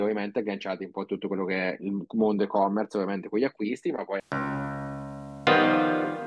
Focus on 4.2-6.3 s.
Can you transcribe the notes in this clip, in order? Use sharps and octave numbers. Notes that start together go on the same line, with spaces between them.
C#2
D#3 F3 G3 B3 F4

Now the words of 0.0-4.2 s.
ovviamente agganciati un po' a tutto quello che è il mondo e-commerce, ovviamente con gli acquisti, ma poi